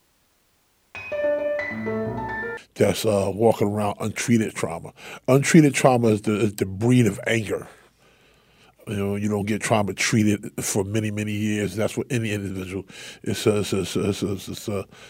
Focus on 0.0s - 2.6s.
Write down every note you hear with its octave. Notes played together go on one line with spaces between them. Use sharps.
D#7
D5
D4
D5
B6
A2
A3
B1
A5
A6
A#4